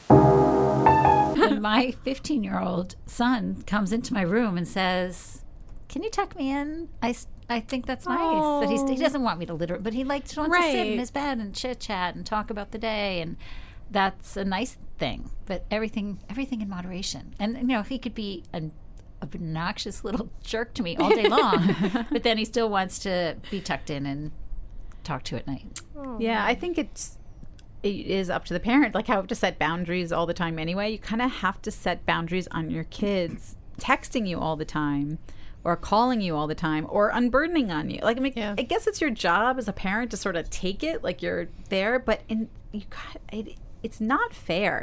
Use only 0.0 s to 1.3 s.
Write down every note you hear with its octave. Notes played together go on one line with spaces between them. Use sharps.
C#2 C3 D#3 G#5
A5
G#5